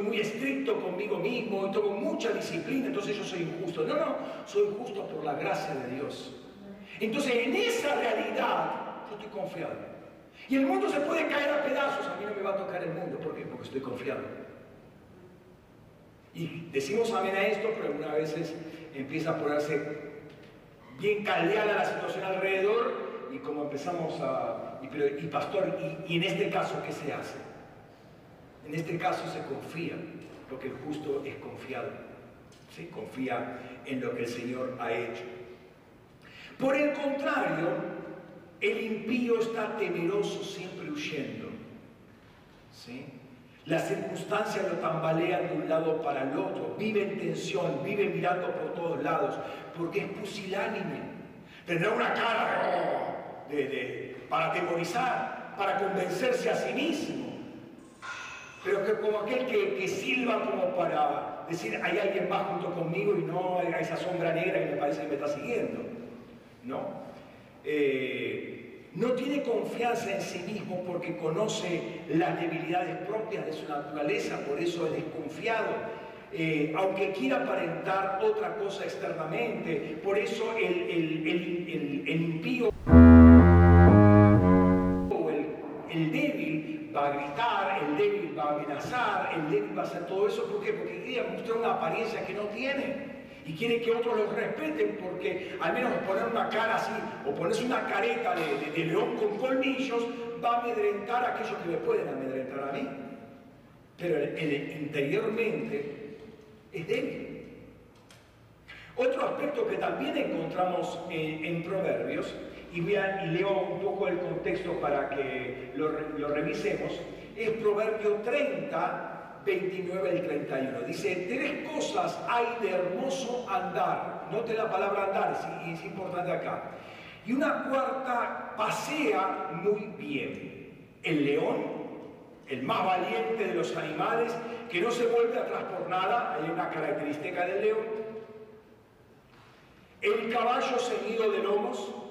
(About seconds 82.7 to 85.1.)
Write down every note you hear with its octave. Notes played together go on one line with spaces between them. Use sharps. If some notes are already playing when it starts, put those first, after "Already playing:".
E2
F2
G#2
F#2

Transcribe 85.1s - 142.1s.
o el el débil va a gritar, el débil va a amenazar, el débil va a hacer todo eso. ¿Por qué? Porque quiere mostrar una apariencia que no tiene. Y quiere que otros lo respeten porque al menos poner una cara así o ponerse una careta de, león con colmillos va a amedrentar a aquellos que me pueden amedrentar a mí. Pero el, interiormente es débil. Otro aspecto que también encontramos en Proverbios y, leo un poco el contexto para que lo, revisemos, es Proverbio 30, 29 y 31. Dice, tres cosas hay de hermoso andar. Note la palabra andar, es, es importante acá. Y una cuarta pasea muy bien. El león, el más valiente de los animales, que no se vuelve atrás por nada, hay una característica del león. El caballo seguido de lomos,